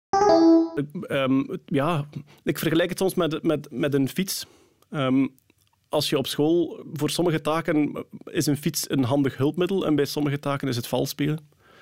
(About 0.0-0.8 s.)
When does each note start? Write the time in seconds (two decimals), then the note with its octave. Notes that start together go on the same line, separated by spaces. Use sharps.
0.13 G4
0.21 G#4
0.29 E4